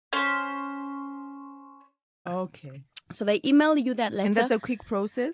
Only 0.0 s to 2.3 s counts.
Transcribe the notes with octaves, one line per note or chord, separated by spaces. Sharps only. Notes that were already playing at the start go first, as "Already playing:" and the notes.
C#4 C5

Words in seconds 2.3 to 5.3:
Okay. So they email you that letter. And that's a quick process.